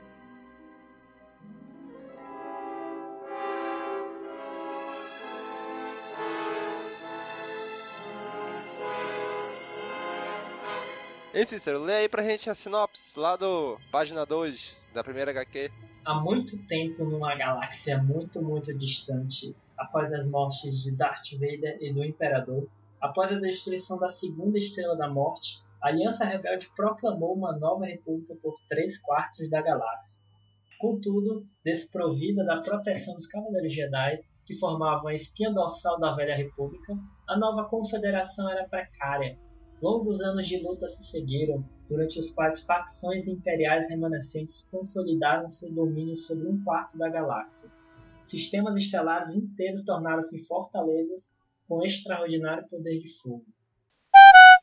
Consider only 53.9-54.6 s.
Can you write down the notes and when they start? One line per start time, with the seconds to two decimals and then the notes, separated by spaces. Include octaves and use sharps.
54.14 G5
54.33 F#5